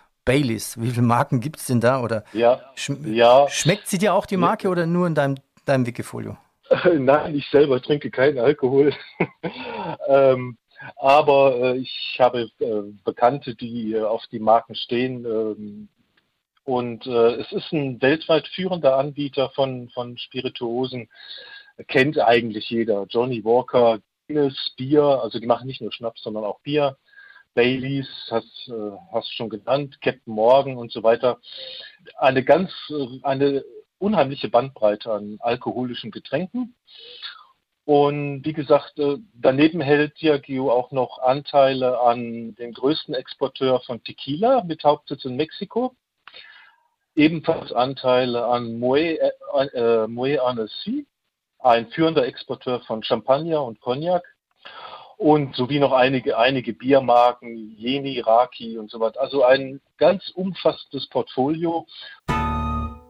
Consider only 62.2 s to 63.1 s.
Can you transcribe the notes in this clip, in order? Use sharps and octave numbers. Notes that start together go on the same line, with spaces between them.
D1 D2 D3 A#3 B3 A4 B4 D#6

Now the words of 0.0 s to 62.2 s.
Baileys. Wie viele Marken gibt es denn da? Oder ja, schm ja. Schmeckt sie dir auch die Marke ja. oder nur in deinem, deinem Wikifolio? Nein, ich selber trinke keinen Alkohol. ähm, aber äh, ich habe äh, Bekannte, die äh, auf die Marken stehen. Ähm, und äh, es ist ein weltweit führender Anbieter von, von Spirituosen, kennt eigentlich jeder. Johnny Walker, Guinness, Bier, also die machen nicht nur Schnaps, sondern auch Bier. Baileys, hast, äh, hast schon genannt, Captain Morgan und so weiter. Eine ganz, äh, eine unheimliche Bandbreite an alkoholischen Getränken. Und wie gesagt, äh, daneben hält Diageo auch noch Anteile an dem größten Exporteur von Tequila mit Hauptsitz in Mexiko ebenfalls Anteile an Moët äh, Moët Annecy, ein führender Exporteur von Champagner und Cognac und sowie noch einige, einige Biermarken, Jeni, Raki und so weiter. Also ein ganz umfassendes Portfolio